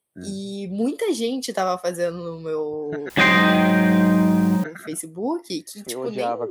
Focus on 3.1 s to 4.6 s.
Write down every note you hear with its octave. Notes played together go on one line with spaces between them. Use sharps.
G#2 F#3 D#4 D#5 G5 C6